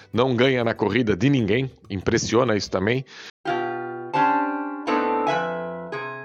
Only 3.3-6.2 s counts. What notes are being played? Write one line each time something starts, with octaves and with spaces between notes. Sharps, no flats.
B2 F4 G4
C#4 D4 G4 C5 A5
A2 B3 C4 D4 D#4 A4
F2 B4 E5 G#5
C3 G#4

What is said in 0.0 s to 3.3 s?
não ganha na corrida de ninguém, impressiona isso também.